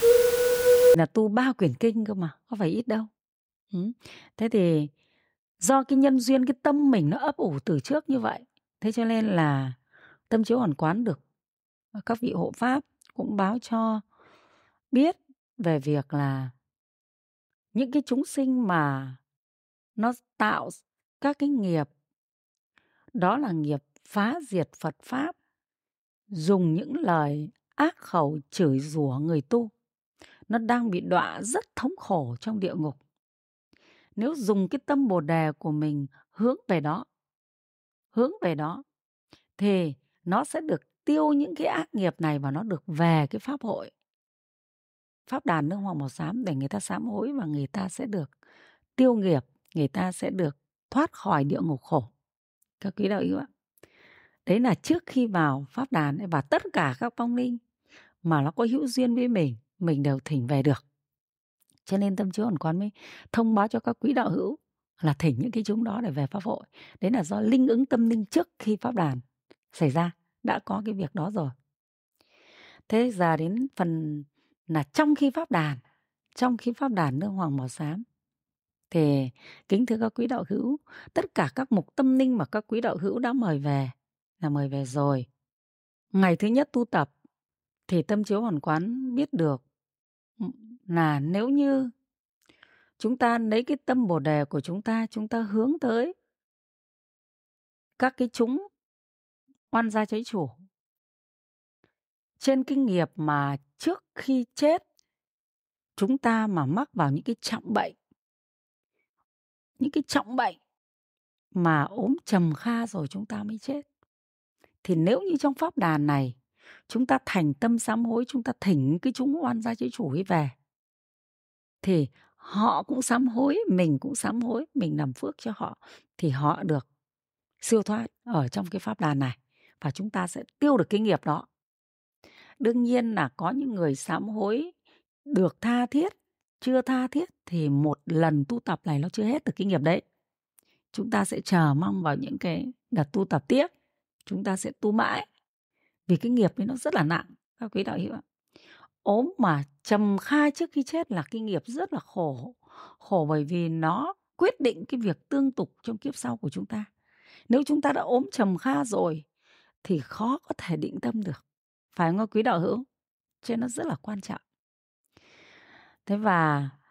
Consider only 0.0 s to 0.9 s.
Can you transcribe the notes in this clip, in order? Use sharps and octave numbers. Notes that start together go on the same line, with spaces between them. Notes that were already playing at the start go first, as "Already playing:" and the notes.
A#4
B4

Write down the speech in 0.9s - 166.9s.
là tu ba quyển kinh cơ mà, có phải ít đâu. Ừ. thế thì do cái nhân duyên, cái tâm mình nó ấp ủ từ trước như vậy, thế cho nên là tâm chiếu hoàn quán được. Các vị hộ pháp cũng báo cho biết về việc là những cái chúng sinh mà nó tạo các cái nghiệp đó là nghiệp phá diệt Phật pháp. Dùng những lời ác khẩu chửi rủa người tu, nó đang bị đọa rất thống khổ trong địa ngục. Nếu dùng cái tâm bồ đề của mình hướng về đó, hướng về đó, thì nó sẽ được tiêu những cái ác nghiệp này và nó được về cái pháp hội. Pháp đàn nước hoàng màu xám để người ta sám hối và người ta sẽ được tiêu nghiệp, người ta sẽ được thoát khỏi địa ngục khổ các quý đạo hữu ạ. Đấy là trước khi vào pháp đàn và tất cả các phong linh mà nó có hữu duyên với mình mình đều thỉnh về được. Cho nên tâm chiếu ẩn quán mới thông báo cho các quý đạo hữu là thỉnh những cái chúng đó để về pháp hội. Đấy là do linh ứng tâm linh trước khi pháp đàn xảy ra, đã có cái việc đó rồi. Thế giờ đến phần là trong khi pháp đàn, trong khi pháp đàn nương hoàng màu xám thì kính thưa các quý đạo hữu, tất cả các mục tâm linh mà các quý đạo hữu đã mời về là mời về rồi. Ngày thứ nhất tu tập thì tâm chiếu hoàn quán biết được là nếu như chúng ta lấy cái tâm bồ đề của chúng ta chúng ta hướng tới các cái chúng oan gia cháy chủ. Trên kinh nghiệp mà trước khi chết, chúng ta mà mắc vào những cái trọng bệnh những cái trọng bệnh mà ốm trầm kha rồi chúng ta mới chết. Thì nếu như trong pháp đàn này, chúng ta thành tâm sám hối, chúng ta thỉnh cái chúng oan gia chế chủ ấy về, thì họ cũng sám hối, mình cũng sám hối, mình làm phước cho họ, thì họ được siêu thoát ở trong cái pháp đàn này và chúng ta sẽ tiêu được cái nghiệp đó. Đương nhiên là có những người sám hối được tha thiết chưa tha thiết thì một lần tu tập này nó chưa hết được kinh nghiệp đấy. Chúng ta sẽ chờ mong vào những cái đợt tu tập tiếp. Chúng ta sẽ tu mãi. Vì cái nghiệp ấy nó rất là nặng, các quý đạo hữu ạ. Ốm mà trầm khai trước khi chết là cái nghiệp rất là khổ. Khổ bởi vì nó quyết định cái việc tương tục trong kiếp sau của chúng ta. Nếu chúng ta đã ốm trầm kha rồi thì khó có thể định tâm được. Phải không quý đạo hữu? Cho nên nó rất là quan trọng thế và